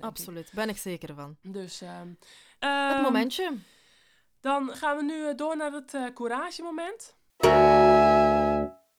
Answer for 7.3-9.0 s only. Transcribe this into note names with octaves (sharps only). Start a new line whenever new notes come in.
D2 F#4 A#4 E5 G#5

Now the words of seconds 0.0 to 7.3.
Absoluut, ik. ben ik zeker van. Dus, um, het momentje. Dan gaan we nu door naar het courage-moment.